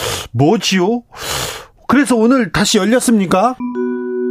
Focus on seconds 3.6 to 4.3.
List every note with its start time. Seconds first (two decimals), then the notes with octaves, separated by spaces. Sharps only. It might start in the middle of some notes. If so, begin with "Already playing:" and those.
Already playing: B3
3.75 F#4